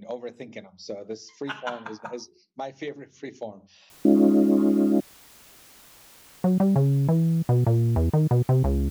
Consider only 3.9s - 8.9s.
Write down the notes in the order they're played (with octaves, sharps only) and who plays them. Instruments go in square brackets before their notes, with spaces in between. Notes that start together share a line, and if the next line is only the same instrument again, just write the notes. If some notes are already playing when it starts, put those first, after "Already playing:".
[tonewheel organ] G#3 C#4 D#4 F4
[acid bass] F#3
G3
C#3
E3
B2
A#2
E2
D#3
B2
C3
C#2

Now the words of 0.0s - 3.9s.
overthinking them. So this free form is, is, my favorite free form.